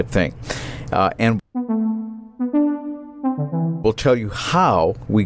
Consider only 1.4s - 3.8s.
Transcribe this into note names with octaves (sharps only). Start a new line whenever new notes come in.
B3
A3
B3
D4
C4
D3
E3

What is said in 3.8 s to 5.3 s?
we'll tell you how we